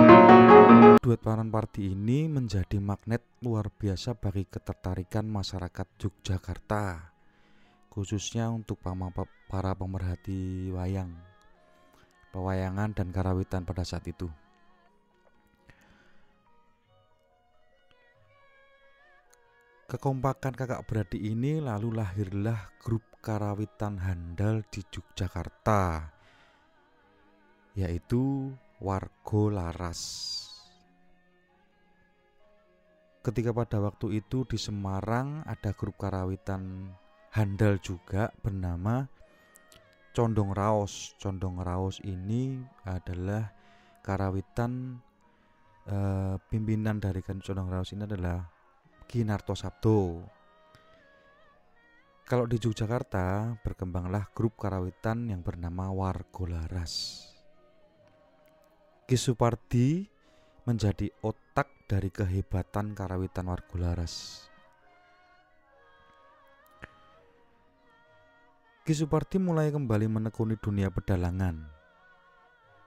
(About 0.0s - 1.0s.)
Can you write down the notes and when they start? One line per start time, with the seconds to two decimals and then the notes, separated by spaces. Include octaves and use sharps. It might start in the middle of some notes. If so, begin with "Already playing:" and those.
Already playing: A#2 D#4
0.08 F#3 F4
0.29 A#2 F#4
0.48 F#3 G#4
0.55 F#4
0.69 A#2
0.82 G#4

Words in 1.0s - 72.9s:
duet Parman Parti ini menjadi magnet luar biasa bagi ketertarikan masyarakat Yogyakarta khususnya untuk para pemerhati wayang, pewayangan dan karawitan pada saat itu. Kekompakan kakak beradik ini lalu lahirlah grup karawitan handal di Yogyakarta yaitu Wargo Laras. Ketika pada waktu itu di Semarang ada grup karawitan handal juga bernama Condong Raos. Condong Raos ini adalah karawitan eh, pimpinan dari Condong Raos ini adalah Kinarto Sabdo. Kalau di Yogyakarta berkembanglah grup karawitan yang bernama Wargo Laras. Ki Supardi menjadi otak dari kehebatan karawitan Wargo Laras. Ki Supardi mulai kembali menekuni dunia pedalangan.